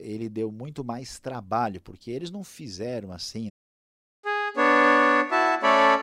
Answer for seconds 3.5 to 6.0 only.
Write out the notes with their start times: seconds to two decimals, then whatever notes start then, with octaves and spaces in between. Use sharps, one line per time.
4.25 G#4
4.57 B3 D4 C#5
5.31 E4 F#4 E5 A5
5.63 A3 C#4 A4 C#5 D5 B5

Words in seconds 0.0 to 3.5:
ele deu muito mais trabalho, porque eles não fizeram assim,